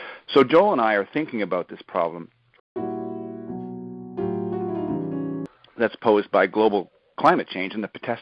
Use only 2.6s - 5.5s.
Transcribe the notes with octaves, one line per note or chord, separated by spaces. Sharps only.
A#2 G3 E4 F#4
B2 F#3
A2 F#3 F4 G4
F#4
F4
E4
D#4 F4
C#3 E3 G3 D#4 F4
C#4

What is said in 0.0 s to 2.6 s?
So Joel and I are thinking about this problem